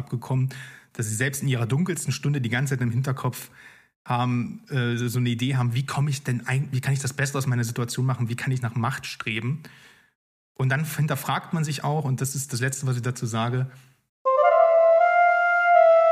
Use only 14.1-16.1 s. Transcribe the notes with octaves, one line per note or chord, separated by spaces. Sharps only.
C5
D5
F5
E5
F5
E5